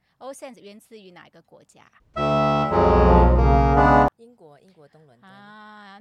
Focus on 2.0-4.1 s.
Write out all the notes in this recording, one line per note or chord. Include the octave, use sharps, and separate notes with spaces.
D2 E5
B1 F2 F#3 G#3
F3
C#3 A#3
G#3 B3 D4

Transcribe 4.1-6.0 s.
英国，英国东伦敦啊。